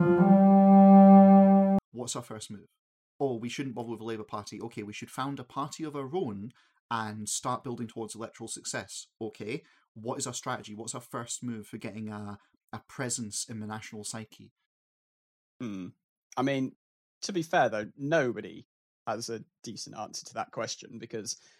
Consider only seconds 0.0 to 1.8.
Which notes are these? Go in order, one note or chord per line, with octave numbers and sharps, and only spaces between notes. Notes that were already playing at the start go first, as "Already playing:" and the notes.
Already playing: F3
G3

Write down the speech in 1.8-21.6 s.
What's our first move? Oh, we shouldn't bother with the Labour Party. Okay, we should found a party of our own and start building towards electoral success. Okay, what is our strategy? What's our first move for getting a, a presence in the national psyche? Hmm. I mean, to be fair though, nobody has a decent answer to that question because